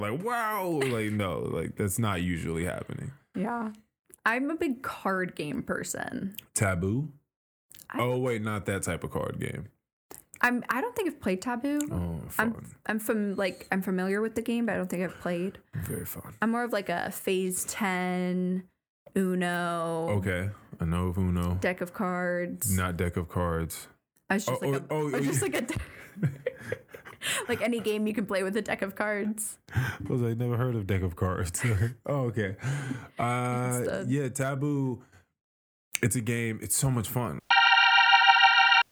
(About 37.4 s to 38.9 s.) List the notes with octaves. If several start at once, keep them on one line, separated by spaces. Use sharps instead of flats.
G5 A#5 F6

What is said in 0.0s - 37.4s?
Like wow, like no, like that's not usually happening. Yeah. I'm a big card game person. Taboo. I- oh wait, not that type of card game. I'm I don't think I've played Taboo. Oh, fun, I'm I'm from like I'm familiar with the game, but I don't think I've played. very fun. I'm more of like a phase 10 Uno Okay, I know of Uno. deck of cards. Not deck of cards. I was just Oh, like oh, a, oh, oh, I was just you- like a de- like any game you can play with a deck of cards. I was like, never heard of deck of cards. oh, okay. Uh, yeah, Taboo. It's a game. It's so much fun.